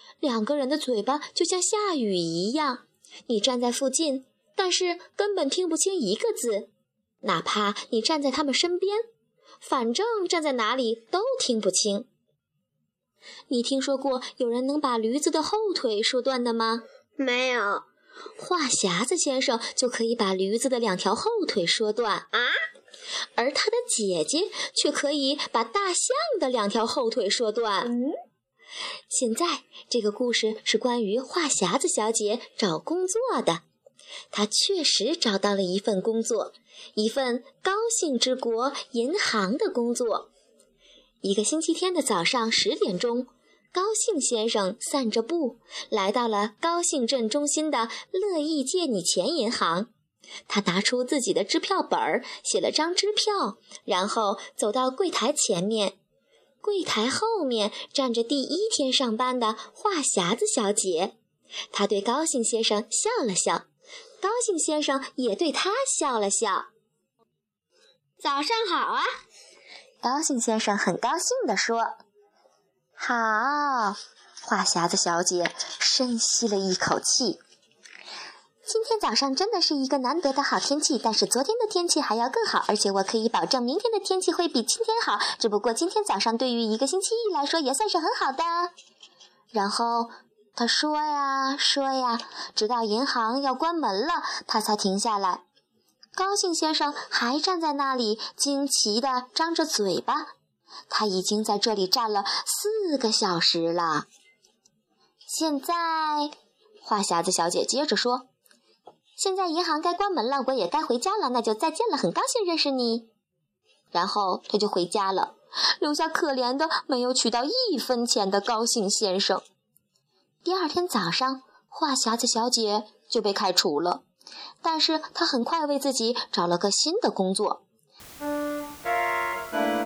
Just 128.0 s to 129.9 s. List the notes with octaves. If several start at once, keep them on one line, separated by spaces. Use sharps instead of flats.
D4
F4 A#4 C#5 E5 F5
A3 A#3 D4 E4 B4 F#6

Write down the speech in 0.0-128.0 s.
两个人的嘴巴就像下雨一样。你站在附近，但是根本听不清一个字。哪怕你站在他们身边，反正站在哪里都听不清。你听说过有人能把驴子的后腿说断的吗？没有。话匣子先生就可以把驴子的两条后腿说断啊。而他的姐姐却可以把大象的两条后腿说断。嗯，现在这个故事是关于话匣子小姐找工作的。她确实找到了一份工作，一份高兴之国银行的工作。一个星期天的早上十点钟，高兴先生散着步来到了高兴镇中心的乐意借你钱银行。他拿出自己的支票本儿，写了张支票，然后走到柜台前面。柜台后面站着第一天上班的话匣子小姐。她对高兴先生笑了笑，高兴先生也对她笑了笑。早上好啊！高兴先生很高兴地说：“好。”话匣子小姐深吸了一口气。今天早上真的是一个难得的好天气，但是昨天的天气还要更好，而且我可以保证明天的天气会比今天好。只不过今天早上对于一个星期一来说也算是很好的。然后他说呀说呀，直到银行要关门了，他才停下来。高兴先生还站在那里，惊奇地张着嘴巴。他已经在这里站了四个小时了。现在，话匣子小姐接着说。现在银行该关门了，我也该回家了。那就再见了，很高兴认识你。然后他就回家了，留下可怜的没有取到一分钱的高兴先生。第二天早上，话匣子小姐就被开除了，但是她很快为自己找了个新的工作，